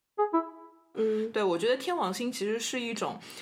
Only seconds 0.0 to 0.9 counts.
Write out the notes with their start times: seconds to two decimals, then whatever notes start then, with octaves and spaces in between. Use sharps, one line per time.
0.18 G#4
0.33 E4